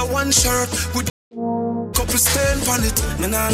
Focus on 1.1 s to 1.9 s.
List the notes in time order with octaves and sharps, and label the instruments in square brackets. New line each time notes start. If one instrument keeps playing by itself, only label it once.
[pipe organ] G#2 F3 G#3 [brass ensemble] A#3